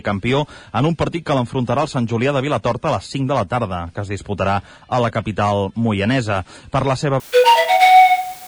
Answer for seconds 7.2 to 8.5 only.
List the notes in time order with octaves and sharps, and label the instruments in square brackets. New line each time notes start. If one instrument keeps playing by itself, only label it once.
[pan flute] B4
A#5
E5
F#5
F#5